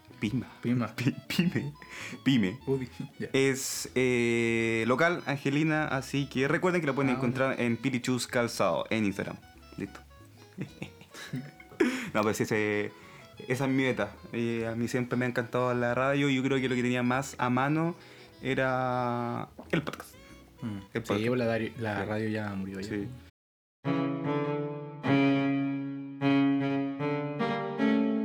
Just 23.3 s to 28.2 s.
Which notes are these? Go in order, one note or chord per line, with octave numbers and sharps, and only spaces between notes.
C#3 E3
D3
C#3
C#3
C#3
D3
G3 A#3
A3 C#4